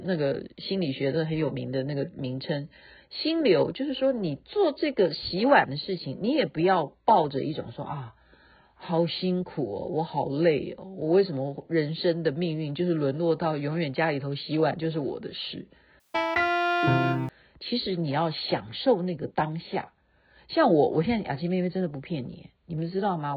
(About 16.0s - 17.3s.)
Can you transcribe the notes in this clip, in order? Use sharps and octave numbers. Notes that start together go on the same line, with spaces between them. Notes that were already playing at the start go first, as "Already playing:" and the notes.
E4 A5
F4 F6 B6
C3 E3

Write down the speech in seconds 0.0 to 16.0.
那个心理学的很有名的那个名称，心流就是说，你做这个洗碗的事情，你也不要抱着一种说啊。好辛苦哦，我好累哦，我为什么人生的命运就是沦落到永远家里头洗碗就是我的事？